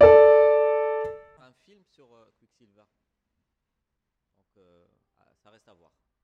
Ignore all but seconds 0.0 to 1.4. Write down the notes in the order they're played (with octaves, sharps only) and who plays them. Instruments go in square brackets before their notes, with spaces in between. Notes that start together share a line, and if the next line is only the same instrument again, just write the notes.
[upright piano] A4 D5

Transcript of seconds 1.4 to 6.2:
faire un film sur euh, Quicksilver. Donc, euh, ah, ça reste à voir.